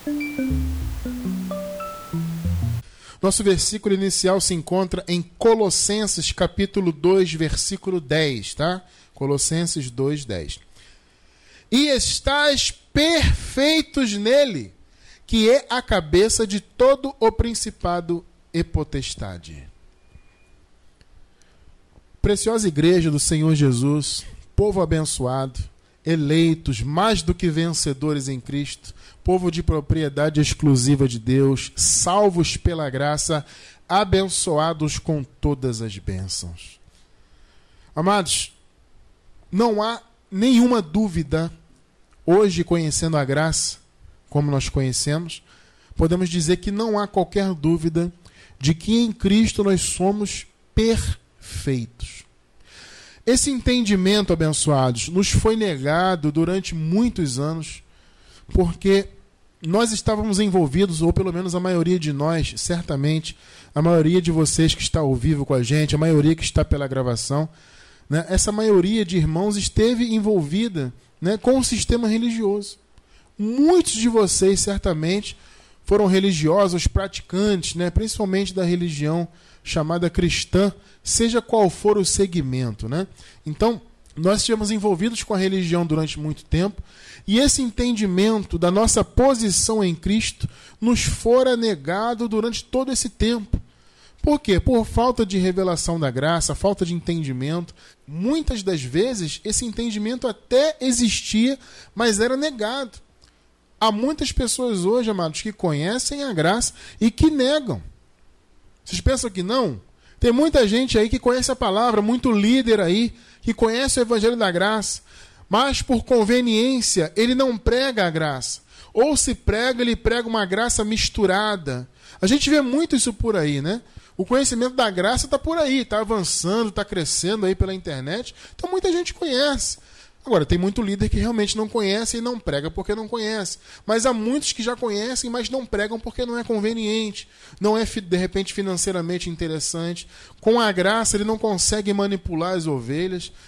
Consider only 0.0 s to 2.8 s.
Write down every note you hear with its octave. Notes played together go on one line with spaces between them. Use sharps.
D4
D7
C4
D2
A1
B3
F#3
D5
E6
E3
F2
A#2